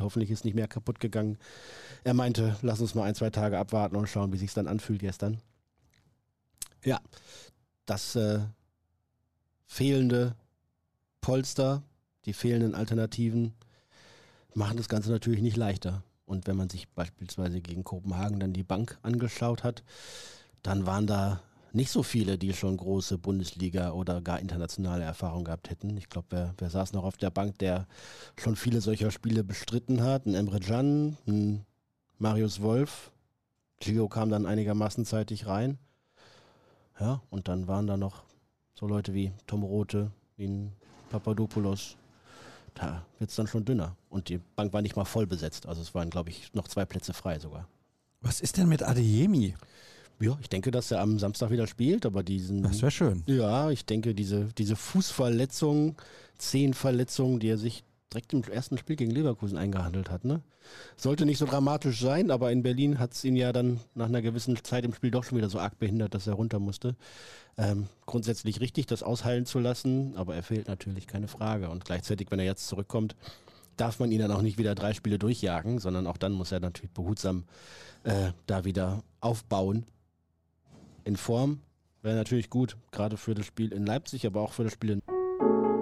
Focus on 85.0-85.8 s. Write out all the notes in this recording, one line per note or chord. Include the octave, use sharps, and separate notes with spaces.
F#4
B2 A3 C#4 G#4
G#4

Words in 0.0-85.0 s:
Hoffentlich ist nicht mehr kaputt gegangen. Er meinte, lass uns mal ein, zwei Tage abwarten und schauen, wie sich dann anfühlt gestern. Ja, das äh, fehlende Polster, die fehlenden Alternativen machen das Ganze natürlich nicht leichter. Und wenn man sich beispielsweise gegen Kopenhagen dann die Bank angeschaut hat, dann waren da nicht so viele, die schon große Bundesliga oder gar internationale Erfahrung gehabt hätten. Ich glaube, wer, wer saß noch auf der Bank, der schon viele solcher Spiele bestritten hat? Ein Emre Can, ein Marius Wolf. Gio kam dann einigermaßen zeitig rein. Ja, und dann waren da noch so Leute wie Tom Rote, wie ein Papadopoulos. Da wird es dann schon dünner. Und die Bank war nicht mal voll besetzt. Also es waren, glaube ich, noch zwei Plätze frei sogar. Was ist denn mit Adeyemi? Ja, ich denke, dass er am Samstag wieder spielt, aber diesen. Das wäre schön. Ja, ich denke, diese, diese Fußverletzung, Zehenverletzung, die er sich direkt im ersten Spiel gegen Leverkusen eingehandelt hat, ne? Sollte nicht so dramatisch sein, aber in Berlin hat es ihn ja dann nach einer gewissen Zeit im Spiel doch schon wieder so arg behindert, dass er runter musste. Ähm, grundsätzlich richtig, das ausheilen zu lassen, aber er fehlt natürlich, keine Frage. Und gleichzeitig, wenn er jetzt zurückkommt, darf man ihn dann auch nicht wieder drei Spiele durchjagen, sondern auch dann muss er natürlich behutsam äh, da wieder aufbauen in Form. Wäre natürlich gut, gerade für das Spiel in Leipzig, aber auch für das Spiel in